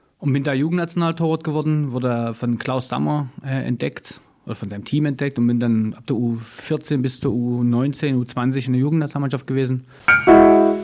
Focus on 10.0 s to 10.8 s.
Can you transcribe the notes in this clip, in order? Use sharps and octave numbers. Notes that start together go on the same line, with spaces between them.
F6 G6 C#7 D7
G#3 E4 F#4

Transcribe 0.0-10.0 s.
Und bin da Jugendnationaltorwart geworden, wurde von Klaus Dammer äh, entdeckt oder von seinem Team entdeckt und bin dann ab der U14 bis zur U19, U20 in der Jugendnationalmannschaft gewesen.